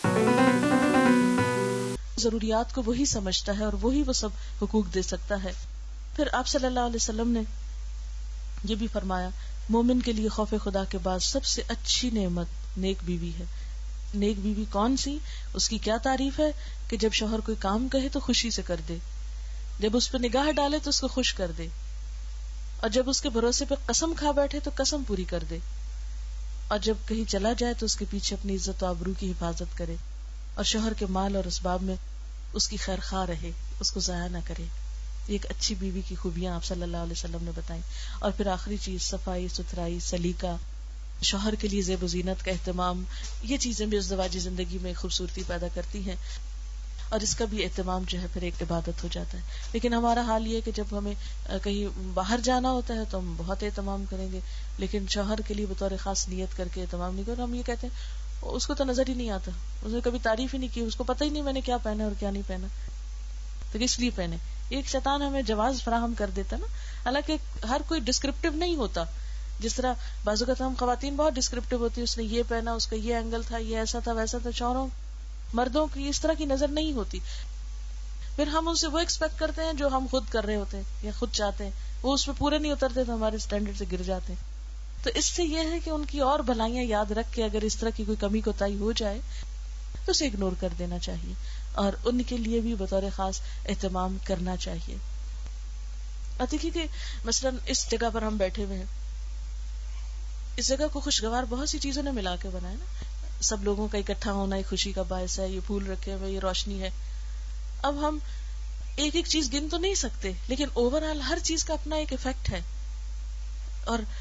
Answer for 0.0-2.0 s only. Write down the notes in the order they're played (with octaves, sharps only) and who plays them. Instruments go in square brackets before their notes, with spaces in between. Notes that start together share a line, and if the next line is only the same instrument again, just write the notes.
[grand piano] B2 [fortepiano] F#3
[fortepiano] A3 [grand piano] F#4
[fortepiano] B3
[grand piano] F#3 [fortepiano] C4
[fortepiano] B3
[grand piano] F#3
[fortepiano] D4
[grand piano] B3 [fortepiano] C4
[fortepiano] D4
[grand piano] F#4
[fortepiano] C4
[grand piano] F#3 [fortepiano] B3
[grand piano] F#3
[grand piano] B2 [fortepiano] B3
[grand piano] G3